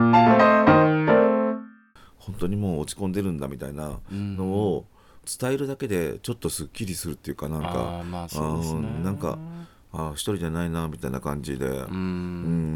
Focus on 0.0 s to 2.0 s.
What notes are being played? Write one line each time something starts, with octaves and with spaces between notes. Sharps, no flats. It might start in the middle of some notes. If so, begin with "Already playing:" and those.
Already playing: A#2
F5 A5
A3 C4
C5 D#5
D#3 C5 D#5
A3 C4 A#4 D5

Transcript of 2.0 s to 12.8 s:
本当にもう落ち込んでるんだみたいなのを伝えるだけでちょっとすっきりするっていうかなんあかーまあね。うんなんかあ一人じゃないなみたいな感じで、ううん。